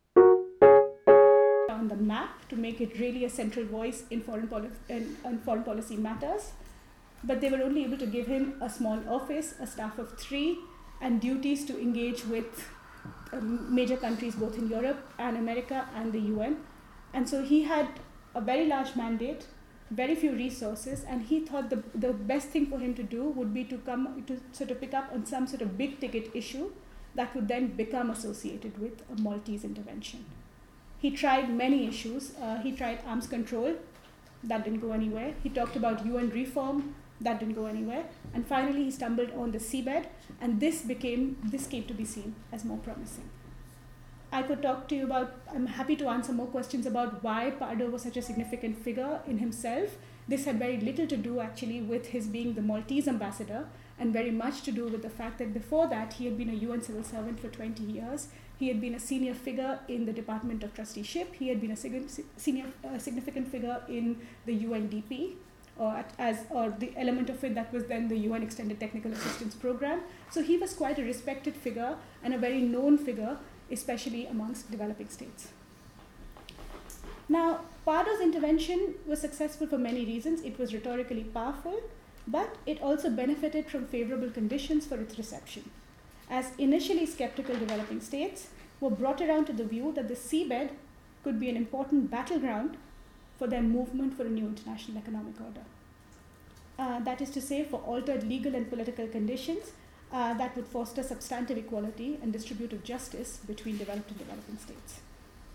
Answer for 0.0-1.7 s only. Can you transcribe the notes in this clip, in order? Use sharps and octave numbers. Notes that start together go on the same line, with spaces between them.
F#4 A#4
G#4 C#5
G#4 C#5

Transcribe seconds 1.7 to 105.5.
on the map to make it really a central voice in foreign, poli- in, in foreign policy matters but they were only able to give him a small office, a staff of three, and duties to engage with um, major countries both in Europe and America and the UN. And so he had a very large mandate, very few resources, and he thought the, the best thing for him to do would be to come to sort of pick up on some sort of big ticket issue that would then become associated with a Maltese intervention. He tried many issues. Uh, he tried arms control, that didn't go anywhere. He talked about UN reform, that didn't go anywhere. And finally, he stumbled on the seabed, and this became this came to be seen as more promising. I could talk to you about. I'm happy to answer more questions about why Pardo was such a significant figure in himself. This had very little to do actually with his being the Maltese ambassador, and very much to do with the fact that before that he had been a UN civil servant for 20 years. He had been a senior figure in the Department of Trusteeship. He had been a senior, uh, significant figure in the UNDP, Uh, or as or the element of it that was then the UN Extended Technical Assistance Program. So he was quite a respected figure and a very known figure, especially amongst developing states. Now, Pardo's intervention was successful for many reasons. It was rhetorically powerful. but it also benefited from favorable conditions for its reception, as initially skeptical developing states were brought around to the view that the seabed could be an important battleground for their movement for a new international economic order. Uh, that is to say, for altered legal and political conditions uh, that would foster substantive equality and distributive justice between developed and developing states.